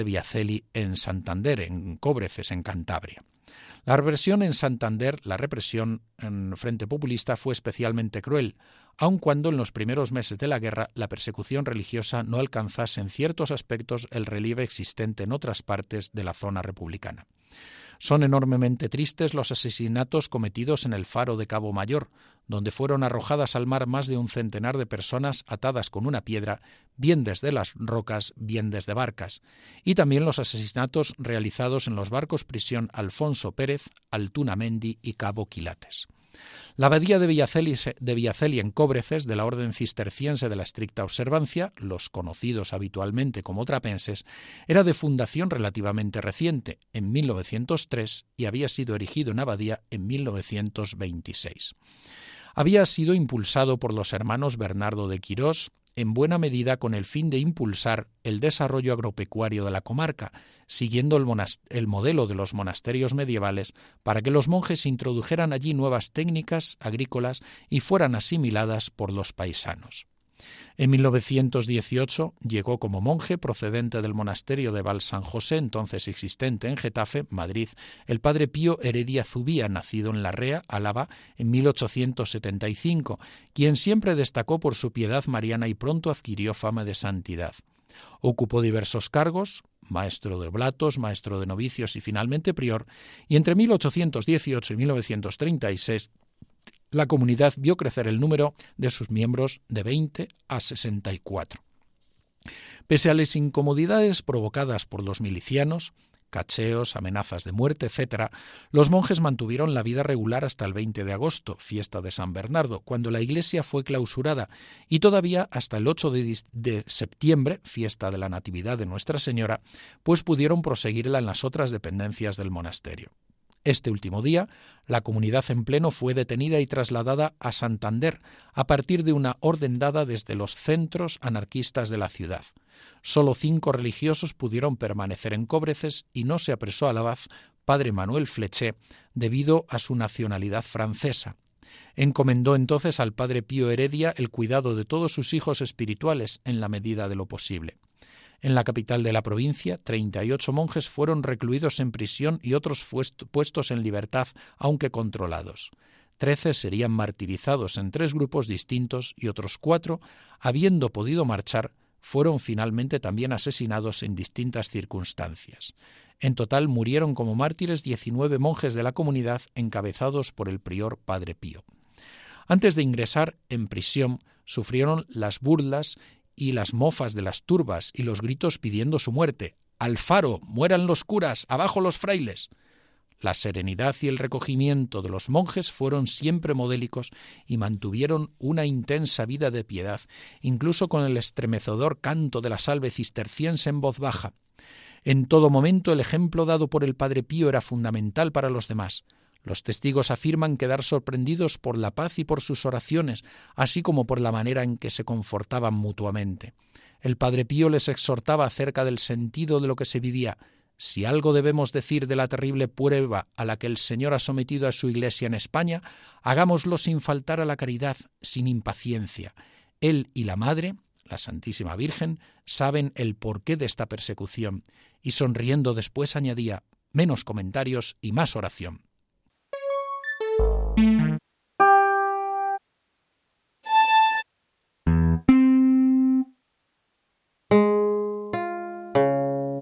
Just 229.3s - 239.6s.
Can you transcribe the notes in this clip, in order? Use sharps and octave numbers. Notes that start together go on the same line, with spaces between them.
C#5
C#6
A6
A4
G#1
A3
D#3
G4
A5
E2
C4
G#3
F4
C#3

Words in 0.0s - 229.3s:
Viaceli en Santander, en Cóbreces, en Cantabria. La represión en Santander, la represión en Frente Populista fue especialmente cruel, aun cuando en los primeros meses de la guerra la persecución religiosa no alcanzase en ciertos aspectos el relieve existente en otras partes de la zona republicana. Son enormemente tristes los asesinatos cometidos en el faro de Cabo Mayor, donde fueron arrojadas al mar más de un centenar de personas atadas con una piedra, bien desde las rocas, bien desde barcas, y también los asesinatos realizados en los barcos prisión Alfonso Pérez, Altuna Mendi y Cabo Quilates. La abadía de Villaceli, en Cóbreces, de la orden cisterciense de la estricta observancia, los conocidos habitualmente como trapenses, era de fundación relativamente reciente, en 1903, y había sido erigido en abadía en 1926. Había sido impulsado por los hermanos Bernardo de Quirós, en buena medida con el fin de impulsar el desarrollo agropecuario de la comarca, siguiendo el, modelo de los monasterios medievales, para que los monjes introdujeran allí nuevas técnicas agrícolas y fueran asimiladas por los paisanos. En 1918 llegó como monje procedente del monasterio de Val San José, entonces existente en Getafe, Madrid, el padre Pío Heredia Zubía, nacido en Larrea, Álava, en 1875, quien siempre destacó por su piedad mariana y pronto adquirió fama de santidad. Ocupó diversos cargos, maestro de oblatos, maestro de novicios y finalmente prior, y entre 1818 y 1936 la comunidad vio crecer el número de sus miembros de 20 a 64. Pese a las incomodidades provocadas por los milicianos, cacheos, amenazas de muerte, etc., los monjes mantuvieron la vida regular hasta el 20 de agosto, fiesta de San Bernardo, cuando la iglesia fue clausurada, y todavía hasta el 8 de, septiembre, fiesta de la Natividad de Nuestra Señora, pues pudieron proseguirla en las otras dependencias del monasterio. Este último día, la comunidad en pleno fue detenida y trasladada a Santander a partir de una orden dada desde los centros anarquistas de la ciudad. Solo cinco religiosos pudieron permanecer en Cobreces y no se apresó al abad padre Manuel Fleché debido a su nacionalidad francesa. Encomendó entonces al padre Pío Heredia el cuidado de todos sus hijos espirituales en la medida de lo posible. En la capital de la provincia, 38 monjes fueron recluidos en prisión y otros puestos en libertad, aunque controlados. Trece serían martirizados en tres grupos distintos y otros cuatro, habiendo podido marchar, fueron finalmente también asesinados en distintas circunstancias. En total murieron como mártires 19 monjes de la comunidad encabezados por el prior Padre Pío. Antes de ingresar en prisión, sufrieron las burlas y las mofas de las turbas y los gritos pidiendo su muerte. Al faro, mueran los curas, abajo los frailes. La serenidad y el recogimiento de los monjes fueron siempre modélicos y mantuvieron una intensa vida de piedad, incluso con el estremecedor canto de la salve cisterciense en voz baja. En todo momento el ejemplo dado por el Padre Pío era fundamental para los demás. Los testigos afirman quedar sorprendidos por la paz y por sus oraciones, así como por la manera en que se confortaban mutuamente. El Padre Pío les exhortaba acerca del sentido de lo que se vivía. Si algo debemos decir de la terrible prueba a la que el Señor ha sometido a su Iglesia en España, hagámoslo sin faltar a la caridad, sin impaciencia. Él y la Madre, la Santísima Virgen, saben el porqué de esta persecución, y sonriendo después añadía, menos comentarios y más oración.